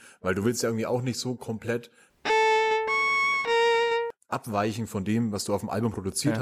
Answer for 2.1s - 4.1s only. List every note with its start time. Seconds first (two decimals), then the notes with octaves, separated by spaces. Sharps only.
2.25 A4
2.88 C#6
3.47 A#4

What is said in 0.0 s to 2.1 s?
Weil du willst ja irgendwie auch nicht so komplett